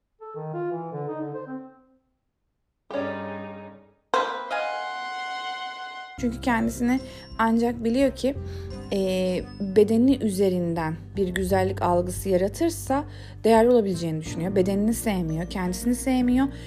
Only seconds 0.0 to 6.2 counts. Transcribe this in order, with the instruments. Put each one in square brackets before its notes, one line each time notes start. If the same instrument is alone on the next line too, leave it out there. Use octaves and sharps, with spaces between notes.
[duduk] A4
D#3
F4
E3
D3
D#4
D3
C5
C4
[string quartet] G2 C#3 D#4 [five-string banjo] C#4 G4 [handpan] A4 D5
[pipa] A#3 C4 B4 [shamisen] C5
[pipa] D#5 F5 G#5 [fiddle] F#5 C6